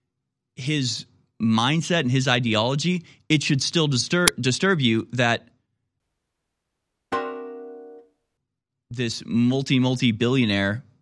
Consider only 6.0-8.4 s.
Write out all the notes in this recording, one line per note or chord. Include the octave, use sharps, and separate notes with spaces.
C4 D4 F#4 A#4 E5 C6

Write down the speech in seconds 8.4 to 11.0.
this multi multi billionaire